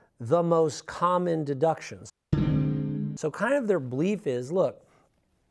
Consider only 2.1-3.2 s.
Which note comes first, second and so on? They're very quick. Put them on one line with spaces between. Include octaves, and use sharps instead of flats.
D3 G#3 C4